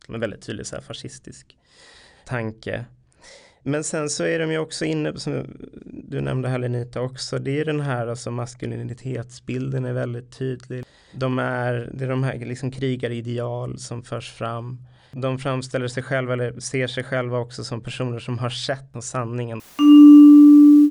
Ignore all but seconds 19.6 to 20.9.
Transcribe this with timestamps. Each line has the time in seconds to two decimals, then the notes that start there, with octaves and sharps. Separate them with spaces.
19.79 D4